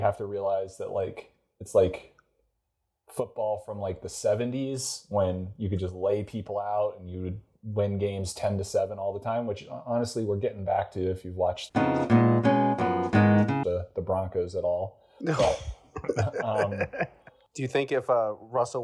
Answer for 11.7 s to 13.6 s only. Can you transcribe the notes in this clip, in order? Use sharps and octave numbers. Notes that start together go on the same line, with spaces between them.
F2 C#3 F3 B3 D#4
A#2 G#3 B3 D#4
B2 G#3 C#4
F#2 F3 B3
G#2 D#3 G#3 B3 D#4
C#3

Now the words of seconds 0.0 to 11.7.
have to realize that like it's like football from like the '70s when you could just lay people out and you would win games ten to seven all the time. Which honestly, we're getting back to if you've watched